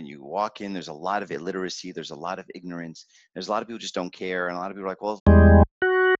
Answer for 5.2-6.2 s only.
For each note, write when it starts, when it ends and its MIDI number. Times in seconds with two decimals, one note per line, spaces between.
5.27 5.63 40
5.27 5.63 55
5.27 5.63 56
5.82 6.15 66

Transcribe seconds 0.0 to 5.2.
You walk in, there's a lot of illiteracy, there's a lot of ignorance, there's a lot of people just don't care, and a lot of people are like, well, as